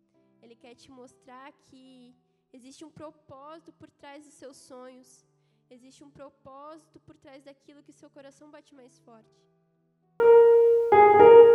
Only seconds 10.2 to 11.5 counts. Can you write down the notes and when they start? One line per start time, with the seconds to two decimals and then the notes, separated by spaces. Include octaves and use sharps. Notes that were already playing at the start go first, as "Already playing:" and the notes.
Already playing: A#4
10.92 G#4
11.14 G#4
11.19 A#4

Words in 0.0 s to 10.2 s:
Ele quer te mostrar que existe um propósito por trás dos seus sonhos. Existe um propósito por trás daquilo que seu coração bate mais forte.